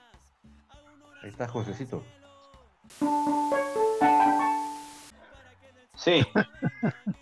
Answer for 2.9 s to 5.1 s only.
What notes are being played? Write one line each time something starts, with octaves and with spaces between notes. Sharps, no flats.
D4
D4
C#5
A4
D4 F#5 A5
G5 B5
D4
A5 C#6